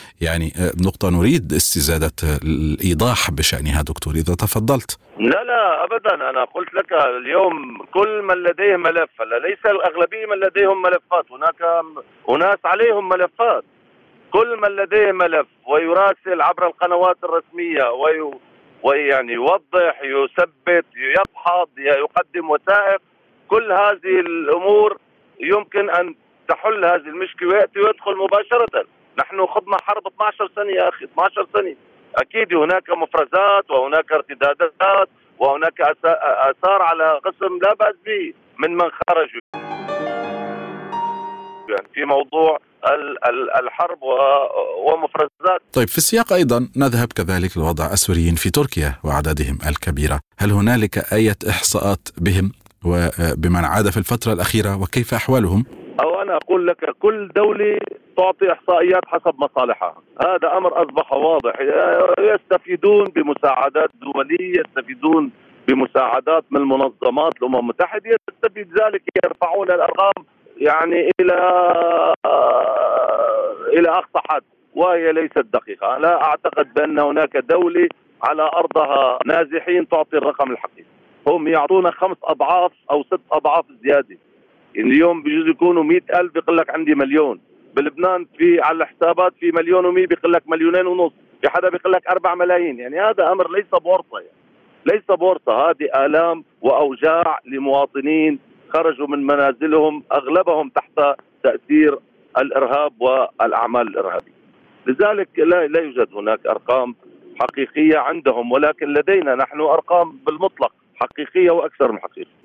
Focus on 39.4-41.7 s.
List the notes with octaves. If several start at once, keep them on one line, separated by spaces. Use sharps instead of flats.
G#1 G#5
G5
G3
D5
D#3
F5
G#2 G#5
G#1
G3
A#5